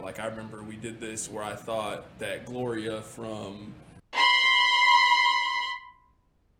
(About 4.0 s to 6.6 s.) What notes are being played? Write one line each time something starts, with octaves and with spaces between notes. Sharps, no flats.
B5 C6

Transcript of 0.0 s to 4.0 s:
Like I remember we did this where I thought that Gloria from